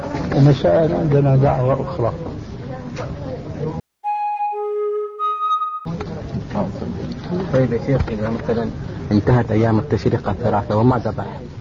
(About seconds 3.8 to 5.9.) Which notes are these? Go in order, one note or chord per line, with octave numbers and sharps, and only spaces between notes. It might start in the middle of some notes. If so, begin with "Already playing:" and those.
G#5
G#4
D#6